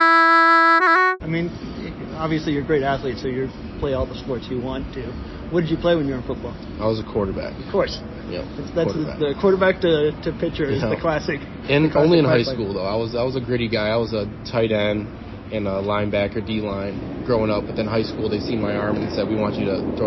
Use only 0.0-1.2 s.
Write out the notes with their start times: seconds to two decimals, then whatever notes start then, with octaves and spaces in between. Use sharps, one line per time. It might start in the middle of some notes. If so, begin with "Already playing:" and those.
Already playing: E4
0.80 F#4
0.87 E4
0.96 F#4